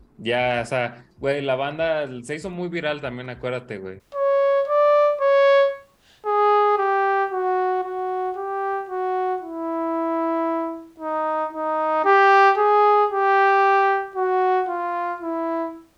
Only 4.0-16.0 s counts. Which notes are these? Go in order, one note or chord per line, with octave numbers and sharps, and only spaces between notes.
C#5
D5
C#5
G#4
G4
F#4
F#4
G4
F#4
E4
D#4
D#4
G4
G#4
G4
F#4
F4
E4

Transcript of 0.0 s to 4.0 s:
ya, o sea, güey, la banda se hizo muy viral también, acuérdate, güey.